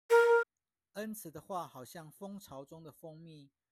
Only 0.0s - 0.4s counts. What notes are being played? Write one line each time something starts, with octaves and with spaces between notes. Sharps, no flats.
A#4